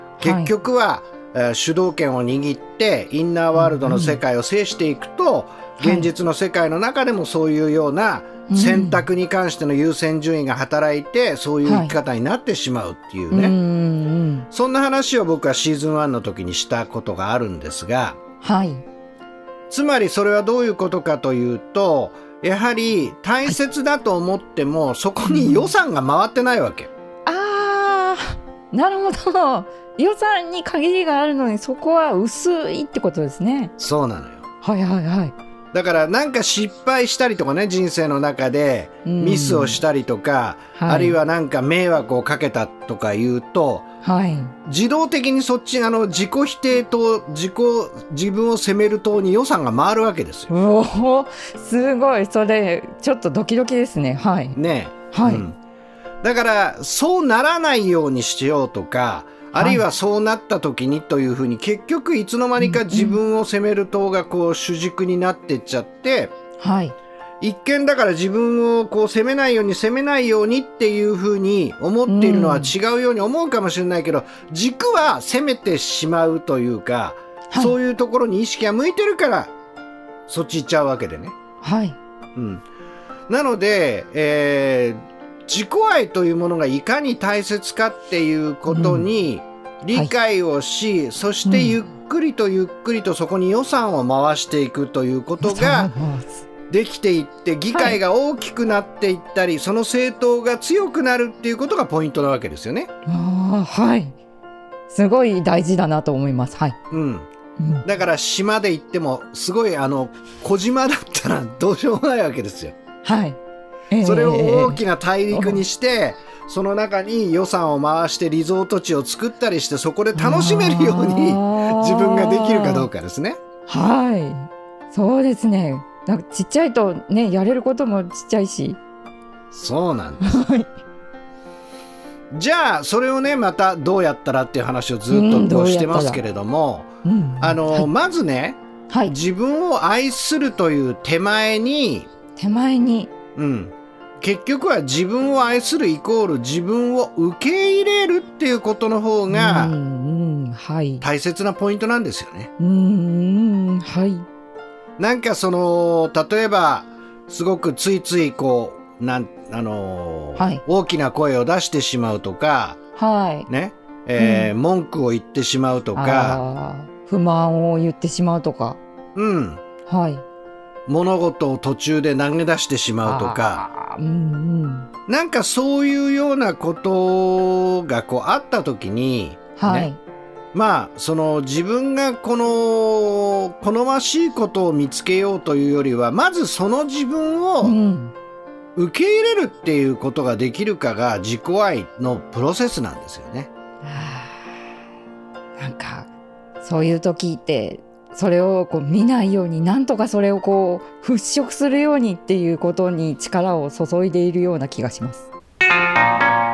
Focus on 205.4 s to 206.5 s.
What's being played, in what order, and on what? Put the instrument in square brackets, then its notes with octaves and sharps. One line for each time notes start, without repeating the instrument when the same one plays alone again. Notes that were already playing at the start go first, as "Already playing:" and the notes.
[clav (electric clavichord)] F#4
F3 F4
A#2 D#4
A#2 C#4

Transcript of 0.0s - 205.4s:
結局は、えー主導権を握って、インナーワールドの世界を制していくと、い現実の世界の中でもそういうようなうん選択に関しての優先順位が働いて、そういう生き方になってしまうっていううんね。うん。そんな話を僕はシーズン1の時にしたことがあるんですが、はい。つまりそれはどういうことかというと、やはり大切だと思っても、そこに予算が回ってないわけ。ああ、なるほど。予算に限りがあるのに、そこは薄いってことですね。そうなのよ。はいはいはい。だからなんか失敗したりとかね、人生の中でうんミスをしたりとか、はいあるいはなんか迷惑をかけたとか言うと、はい。自動的にそっち、あの、自己否定と自己、自分を責める党に予算が回るわけですよ。すごい。それ、ちょっとドキドキですね。はい。ねえ。はい。うんだから、そうならないようにしようとか、あるいはそうなった時にというふうに、結局いつの間にか自分を責める党がこう主軸になってっちゃって、はい。一見だから自分をこう責めないように責めないようにっていうふうに思っているのは違うように思うかもしれないけど、軸は責めてしまうというか、はいそういうところに意識が向いてるから、そっち行っちゃうわけでね。はい。うん。なので、えー自己愛というものがいかに大切かっていうことに理解をし、そしてゆっくりとゆっくりとそこに予算を回していくということができていって、議会が大きくなっていったり、その政党が強くなるっていうことがポイントなわけですよね。ああ、はい。すごい大事だなと思います。はい。うん。うん、だから島で行っても、すごいあの、小島だったらどうしようもないわけですよ。はい。えーそれを大きな大陸にして、その中に予算を回してリゾート地を作ったりして、そこで楽しめるように自分ができるかどうか。かですね。はい。そうですね。なんかちっちゃいとね、やれることもちっちゃいし。そうなんです。はい。じゃあ、それをね、またどうやったらっていう話をずっうんとこうしてますけれども、うん。あの、はいまずね、はい。自分を愛するという手前に、手前に。うん。結局は自分を愛するイコール自分を受け入れるっていうことの方うん、が。大切なポイントなんですよね。うん、うんはい。なんかその、例えば、すごくついついこう、なん、あのーはい大きな声を出してしまうとか、はい。ね、えー文句を言ってしまうとか、不満を言ってしまうとか。うん、はい。物事を途中で投げ出してしまうとか、うん、うん。なんかそういうようなことがこうあった時に、はい。ねまあ、その自分がこの好ましいことを見つけようというよりは、まずその自分うをん。受け入れるっていうことができるかが自己愛のプロセスなんですよね。あーなんかそういう時ってそれをこう見ないようになんとかそれをこう払拭するようにっていうことに力を注いでいるような気がします。